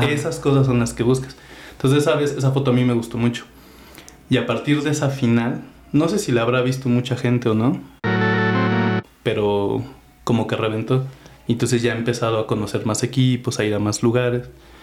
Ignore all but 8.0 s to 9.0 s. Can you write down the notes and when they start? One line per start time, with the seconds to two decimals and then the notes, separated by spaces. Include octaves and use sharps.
8.04 A2 F#3 A#4
8.21 A4
8.33 A#4
8.38 A4
8.55 C4
8.72 A#3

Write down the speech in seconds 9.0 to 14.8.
pero como que reventó. Entonces ya he empezado a conocer más equipos, a ir a más lugares.